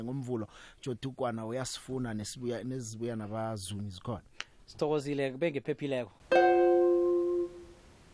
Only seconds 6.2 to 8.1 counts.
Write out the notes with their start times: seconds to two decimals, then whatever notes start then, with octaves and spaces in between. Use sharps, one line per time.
6.32 F4 C5 F#5